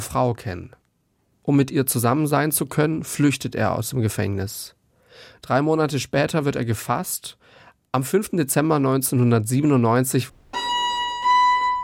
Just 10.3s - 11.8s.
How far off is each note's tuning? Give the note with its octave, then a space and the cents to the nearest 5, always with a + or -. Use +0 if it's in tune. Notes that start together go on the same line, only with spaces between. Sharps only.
B5 -30
B5 +10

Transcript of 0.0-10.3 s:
Frau kennen. Um mit ihr zusammen sein zu können, flüchtet er aus dem Gefängnis. Drei Monate später wird er gefasst. Am 5. Dezember 1997